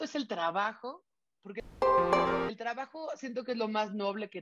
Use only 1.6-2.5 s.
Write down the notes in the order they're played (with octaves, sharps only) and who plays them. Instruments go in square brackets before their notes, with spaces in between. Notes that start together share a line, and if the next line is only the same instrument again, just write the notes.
[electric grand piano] G4 [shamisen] C5
[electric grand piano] F3
[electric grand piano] C4 [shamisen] D5
[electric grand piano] A#4